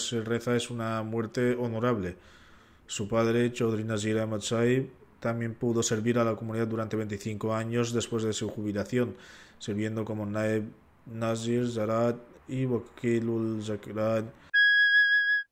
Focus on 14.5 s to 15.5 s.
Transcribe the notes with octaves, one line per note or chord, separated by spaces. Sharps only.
G#6